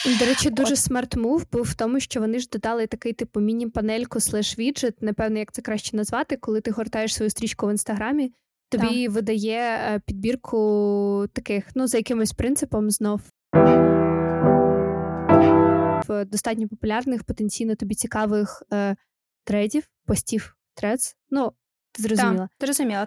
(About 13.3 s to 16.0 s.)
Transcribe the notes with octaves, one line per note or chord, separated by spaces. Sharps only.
E2 E3 G3
E2 E3 G3
G2 E3 G3 E4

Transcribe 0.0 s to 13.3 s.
До речі, дуже smart move був в тому, що вони ж додали такий типу міні-панельку slash віджит, напевно, як це краще назвати, коли ти гортаєш свою стрічку в інстаграмі. Тобі так. видає е, підбірку таких, ну за якимось принципом, знов